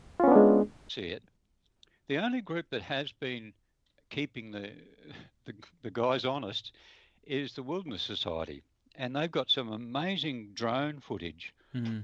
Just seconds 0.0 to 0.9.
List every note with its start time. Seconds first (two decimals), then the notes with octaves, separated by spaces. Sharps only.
0.20 F4
0.24 C#4
0.28 B3
0.32 D4
0.36 G#3